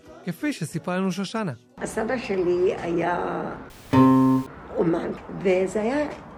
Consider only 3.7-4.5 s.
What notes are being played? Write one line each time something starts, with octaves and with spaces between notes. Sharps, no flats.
C3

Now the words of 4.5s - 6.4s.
אומן, וזה היה